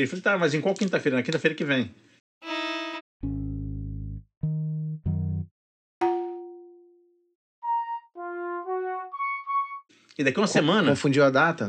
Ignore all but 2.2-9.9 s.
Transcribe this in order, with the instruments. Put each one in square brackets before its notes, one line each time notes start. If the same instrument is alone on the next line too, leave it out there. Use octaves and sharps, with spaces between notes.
[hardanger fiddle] D#4 E4
[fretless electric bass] G#1 C#4
D#3
F#2 D#3 F#3
[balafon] F4 F#5 A#5
[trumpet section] A#5
F4
F#4
C#6
C#6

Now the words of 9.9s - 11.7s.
E daqui uma semana. Confundiu a data?